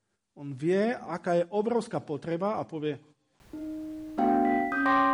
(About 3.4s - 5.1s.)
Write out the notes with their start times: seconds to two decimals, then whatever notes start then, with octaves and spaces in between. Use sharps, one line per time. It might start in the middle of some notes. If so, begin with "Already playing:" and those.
3.53 D#4
4.18 A3 B3 D4 F#4 F5 G5
4.45 B6
4.72 C#4 D#6 G6
4.85 C#5 G5 C6 D6 A#6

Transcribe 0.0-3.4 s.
On vie, aká je obrovská potreba a povie,